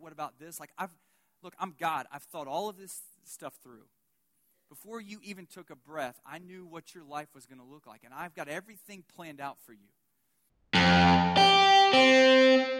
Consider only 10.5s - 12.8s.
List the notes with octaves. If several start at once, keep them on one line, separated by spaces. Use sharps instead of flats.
F2
G4
C4